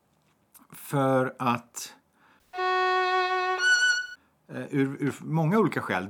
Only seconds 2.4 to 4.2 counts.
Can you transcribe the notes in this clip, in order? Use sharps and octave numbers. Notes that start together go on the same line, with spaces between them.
F#4
F#6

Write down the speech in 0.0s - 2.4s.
för att eh,